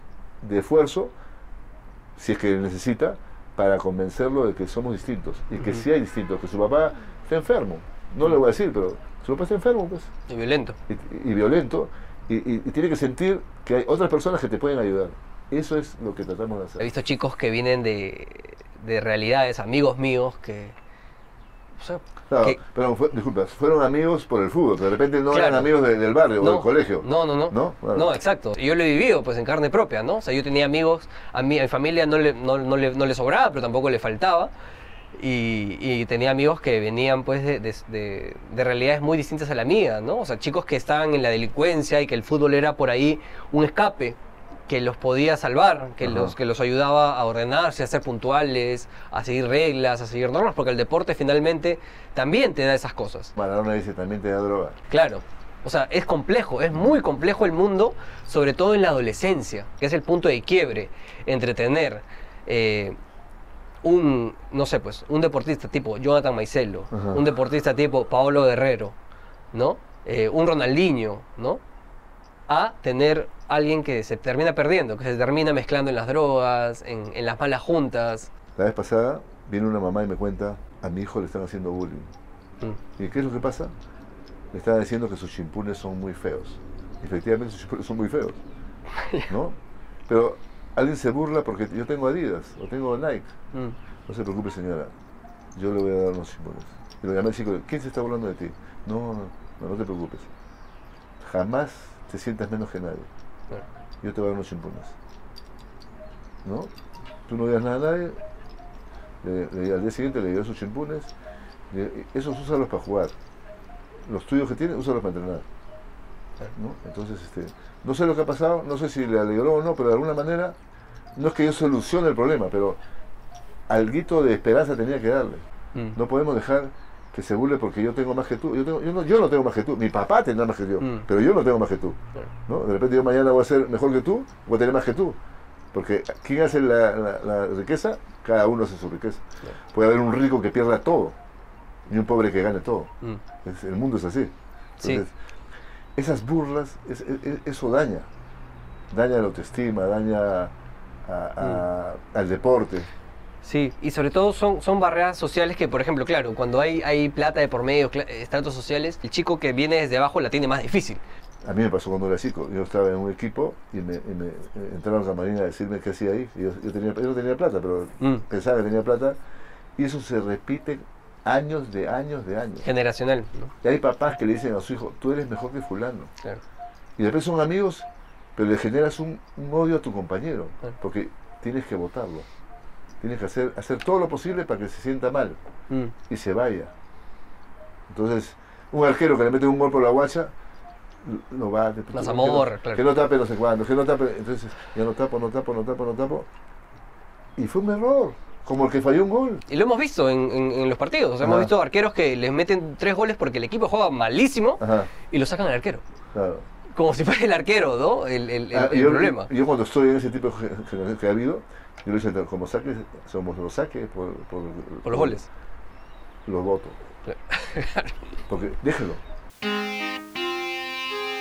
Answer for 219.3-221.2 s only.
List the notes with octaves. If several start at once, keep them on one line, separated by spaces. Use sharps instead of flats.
G#3 C4
D#4
C4 F4
G#4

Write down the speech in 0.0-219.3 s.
de esfuerzo, si es que necesita, para convencerlo de que somos distintos. Y que Ujú. sí hay distintos, que su papá está enfermo. No le voy a decir, pero su papá está enfermo, pues, Y violento. y, y violento. Y, y- y tiene que sentir que hay otras personas que te pueden ayudar. Eso es lo que tratamos de He hacer. visto chicos que vienen de, de realidades, amigos míos, que... o sea, Claro, que- pero fue- disculpa, fueron amigos por el fútbol, de repente no Claro. eran amigos de- del barrio o del colegio. No, no, no. ¿No? Claro. No, exacto. Y yo lo he vivido pues en carne propia, ¿no? O sea, yo tenía amigos, a mi, a mi familia no le, no, no le, no le sobraba, pero tampoco le faltaba. Y, y tenía amigos que venían pues de, de- de- de realidades muy distintas a la mía, ¿no? O sea, chicos que estaban en la delincuencia y que el fútbol era por ahí un escape que los podía salvar, que Ajá. los, que los ayudaba a ordenarse, a ser puntuales, a seguir reglas, a seguir normas, porque el deporte finalmente también te da esas cosas. Maradona dice también te da droga. Claro. O sea, es complejo, es muy complejo el mundo, sobre todo en la adolescencia, que es el punto de quiebre entre tener eh, un, no sé, pues, un deportista tipo Jonathan Maicelo, Ajá. un deportista tipo Paolo Guerrero, ¿no? Eh, un Ronaldinho, ¿no? A tener alguien que se termina perdiendo, que se termina mezclando en las drogas, en, en las malas juntas. La vez pasada viene una mamá y me cuenta, a mi hijo le están haciendo bullying. Mm. ¿Y qué es lo que pasa? Le están diciendo que sus chimpunes son muy feos. Efectivamente, sus chimpunes son muy feos. ¿No? Pero alguien se burla porque yo tengo Adidas o tengo Nike. Mm. No se preocupe, señora. Yo le voy a dar unos chimpunes. Y lo llamé al chico, ¿quién se está burlando de ti? No, no, no, no te preocupes. Jamás te sientas menos que nadie. Claro. Yo te voy a dar unos chimpunes. ¿No? Tú no digas nada a nadie. Le- le- al día siguiente le dio sus chimpunes. Le- esos úsalos para jugar. Los tuyos que tienes, úsalos para entrenar. ¿no? Entonces, este, no sé lo que ha pasado, no sé si le alegró o no, pero de alguna manera, no es que yo solucione el problema, pero alguito de esperanza tenía que darle. Mm. No podemos dejar que se burle porque yo tengo más que tú. Yo, tengo- yo, no, yo no tengo más que tú. Mi papá tendrá más que yo, Mm. pero yo no tengo más que tú. ¿no? De repente yo mañana voy a ser mejor que tú, voy a tener más que tú. Porque ¿quién hace la, la- la riqueza? Cada uno hace su riqueza. Puede haber un rico que pierda todo y un pobre que gane todo. Mm. Es- el mundo es así. Sí. Entonces, esas burlas, es- es- es- eso daña. Daña la autoestima, daña a- a- Mm. al deporte. Sí, y sobre todo son, son barreras sociales que, por ejemplo, claro, cuando hay, hay plata de por medio, estratos sociales, el chico que viene desde abajo la tiene más difícil. A mí me pasó cuando era chico. Yo estaba en un equipo y me, y me- eh, entraron a la marina a decirme qué hacía ahí. Y yo, yo tenía, yo no tenía plata, pero Mm. pensaba que tenía plata. Y eso se repite años de años de años. Generacional, ¿no? Y hay papás que le dicen a su hijo, tú eres mejor que fulano. Claro. Y después son amigos, pero le generas un, un odio a tu compañero. Claro. Porque tienes que votarlo. Tienes que hacer, hacer todo lo posible para que se sienta mal Mm. y se vaya. Entonces, un arquero que le mete un gol por la guacha, lo va Más que amor, no, claro. que no tape no sé cuándo, que no tape, entonces ya no tapo, no tapo, no tapo, no tapo. Y fue un error, como el que falló un gol. Y lo hemos visto en, en- en los partidos. O sea, hemos visto arqueros que les meten tres goles porque el equipo juega malísimo Ajá, y lo sacan al arquero. claro. Como si fuera el arquero, ¿no? El, el- el- Ah, el yo, problema. yo cuando estoy en ese tipo generación que ha habido, yo le digo, como saques, somos los saques por, por, Por los goles. Los voto. Claro. Porque déjelo,